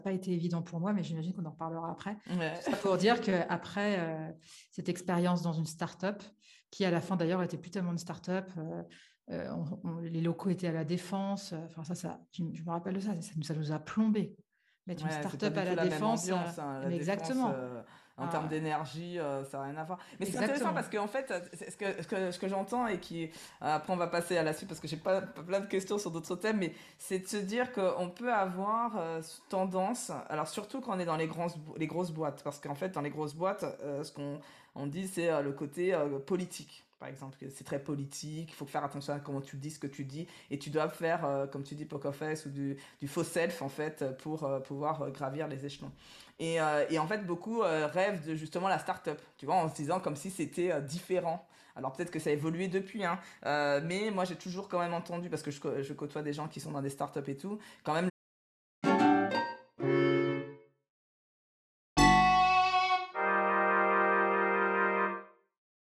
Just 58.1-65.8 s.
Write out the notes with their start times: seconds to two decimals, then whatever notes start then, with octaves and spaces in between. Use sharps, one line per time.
58.84 G3 A3 C#4 F4 A4
58.98 A2 G3 D4 F#5
59.31 C5 A#5
59.80 C#3 F4 G4 A4
61.97 G1 F#4 A5 B6
63.14 G3 F4 G4 A#4 C5 D#5